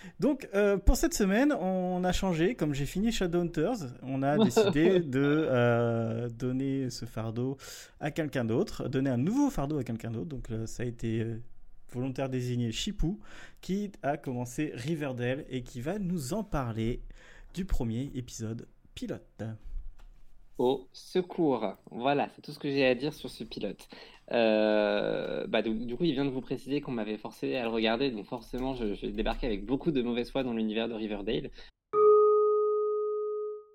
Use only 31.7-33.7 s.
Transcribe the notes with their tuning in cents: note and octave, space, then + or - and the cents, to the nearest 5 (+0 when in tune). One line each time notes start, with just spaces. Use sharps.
G#4 +30 D#6 +0